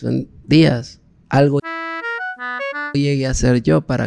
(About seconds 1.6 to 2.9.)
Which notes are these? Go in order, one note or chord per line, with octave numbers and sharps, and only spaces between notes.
E4
A#4
F#5
B3
C#5
D4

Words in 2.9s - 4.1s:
llegue a ser yo para